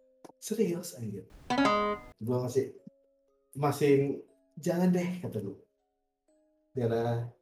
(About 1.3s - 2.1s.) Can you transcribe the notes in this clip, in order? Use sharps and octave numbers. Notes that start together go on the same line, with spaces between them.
B3
C#4
G#3